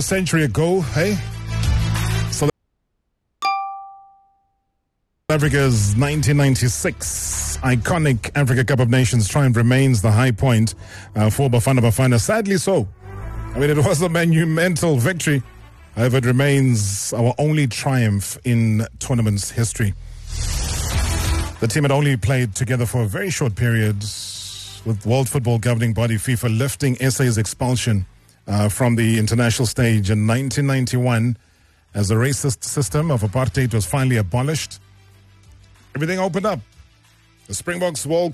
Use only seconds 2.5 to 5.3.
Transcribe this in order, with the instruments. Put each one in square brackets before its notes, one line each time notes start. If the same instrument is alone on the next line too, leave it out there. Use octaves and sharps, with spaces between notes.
[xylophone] G5 D6